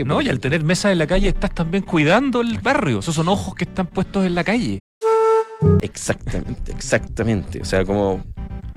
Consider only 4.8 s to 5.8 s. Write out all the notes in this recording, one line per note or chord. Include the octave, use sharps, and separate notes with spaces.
A4
F#2 D#3 G#4